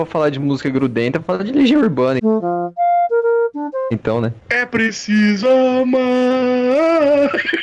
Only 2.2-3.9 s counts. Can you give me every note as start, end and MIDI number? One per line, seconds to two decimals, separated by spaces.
2.22 2.40 57
2.41 2.65 53
2.77 3.05 77
3.10 3.22 70
3.22 3.46 70
3.54 3.67 62
3.73 3.88 72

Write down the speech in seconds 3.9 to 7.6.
então, né? É preciso amar.